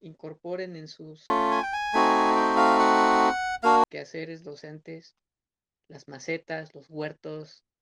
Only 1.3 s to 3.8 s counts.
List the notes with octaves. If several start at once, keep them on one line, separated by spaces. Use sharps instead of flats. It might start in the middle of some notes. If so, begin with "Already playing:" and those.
Already playing: A3 C#4 F4
G#5
G5
G#5
A3 C4 D#4 F#4
G5
F5
F#5
A#3 D4 F#4 F5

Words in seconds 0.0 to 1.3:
incorporen en sus